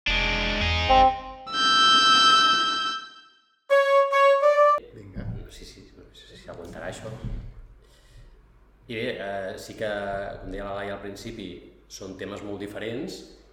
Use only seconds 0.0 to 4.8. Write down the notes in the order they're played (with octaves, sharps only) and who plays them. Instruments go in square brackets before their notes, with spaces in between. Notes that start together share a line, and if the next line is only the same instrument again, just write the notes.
[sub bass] F1 [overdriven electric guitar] G#3 D4
[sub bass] E2 [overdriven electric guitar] D#4 G#4
[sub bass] G1 [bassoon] C4
[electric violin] E6 G6
[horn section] C#5
C#5
D5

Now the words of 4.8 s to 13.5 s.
Vinga. Sí, sí, no sé si aguantarà això. I bé, eh, sí que, com deia la Laia al principi, són temes molt diferents,